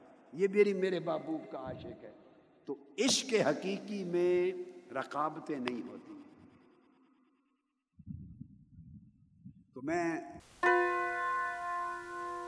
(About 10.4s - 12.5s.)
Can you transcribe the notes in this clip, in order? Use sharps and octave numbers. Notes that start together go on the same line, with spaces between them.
F4 B4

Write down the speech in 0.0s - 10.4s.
یہ میری میرے محبوب کا عاشق ہے۔ تو عشق حقیقی میں رقابتیں نہیں ہوتی۔ تو میں